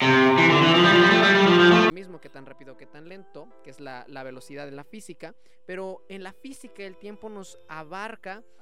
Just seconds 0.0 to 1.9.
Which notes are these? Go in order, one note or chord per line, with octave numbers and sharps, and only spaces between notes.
C3
E3
D3
E3
F3
G3
F3
G3
A3
G3
G3
F3
F3
A3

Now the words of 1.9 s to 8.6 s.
mismo, qué tan rápido, qué tan lento, que es la, la, velocidad en la física, pero en la física el tiempo nos abarca